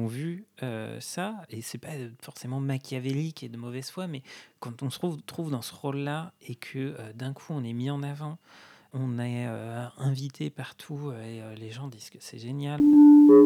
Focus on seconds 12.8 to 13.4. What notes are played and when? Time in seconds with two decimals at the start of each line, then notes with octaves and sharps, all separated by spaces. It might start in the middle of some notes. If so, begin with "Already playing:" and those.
Already playing: D4
12.93 D4
13.29 G#4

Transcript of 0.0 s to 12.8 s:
vu euh, ça, et c'est pas forcément machiavélique et de mauvaise foi, mais quand on se trouve, dans ce rôle-là et que euh, d'un coup on est mis en avant, on est invité partout et les gens disent que c'est génial.